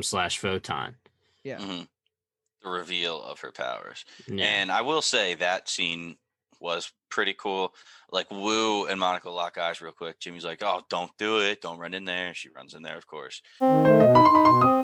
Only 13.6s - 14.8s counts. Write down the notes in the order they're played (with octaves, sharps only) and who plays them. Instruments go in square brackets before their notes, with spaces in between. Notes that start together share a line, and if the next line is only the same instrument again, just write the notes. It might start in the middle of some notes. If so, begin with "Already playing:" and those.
Already playing: [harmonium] C4
D#3
[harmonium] A3 [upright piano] C5
[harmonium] B2 [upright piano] D#5
[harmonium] D#4 [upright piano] B5
[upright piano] C6
[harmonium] D#4 [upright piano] B5
[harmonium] B2 [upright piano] C6
[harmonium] C4 [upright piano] D#6